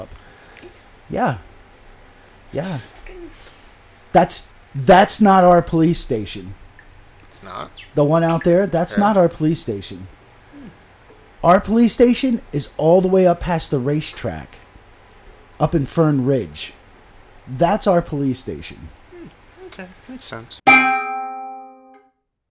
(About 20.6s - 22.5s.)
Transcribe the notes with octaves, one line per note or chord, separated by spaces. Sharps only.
C4 G#4 G5